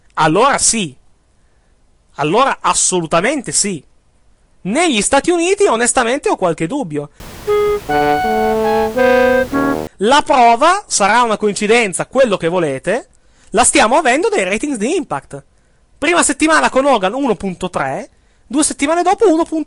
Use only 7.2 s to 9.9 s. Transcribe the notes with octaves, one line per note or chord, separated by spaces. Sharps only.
G#4
D3 F#5
A3
G#5
B3 C5
D#2 C#4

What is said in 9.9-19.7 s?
La prova sarà una coincidenza, quello che volete, la stiamo avendo dai ratings di Impact. Prima settimana con Hogan 1.3, due settimane dopo 1.1.